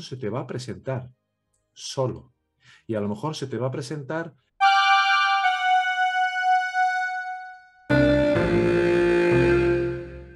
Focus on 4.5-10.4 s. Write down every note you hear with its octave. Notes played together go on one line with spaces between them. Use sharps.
G5 D6 F6 F#6
F#5
C2 D4
A1 F3
C2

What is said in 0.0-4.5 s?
se te va a presentar solo. Y a lo mejor se te va a presentar